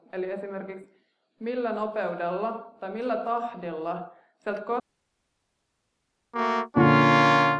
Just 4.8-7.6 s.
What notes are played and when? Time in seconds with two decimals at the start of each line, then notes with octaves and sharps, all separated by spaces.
6.34 A3 A#3 F#4
6.76 A#2 D3 F3 A#3 C#4 F4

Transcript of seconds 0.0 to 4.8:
Eli esimerkiksi millä nopeudella tai millä tahdilla sieltä